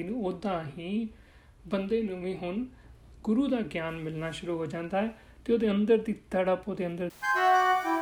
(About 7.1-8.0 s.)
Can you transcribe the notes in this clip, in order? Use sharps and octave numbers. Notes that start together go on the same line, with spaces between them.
G#5 C6 G6
F#4 E5 F#5
D6
E4 G5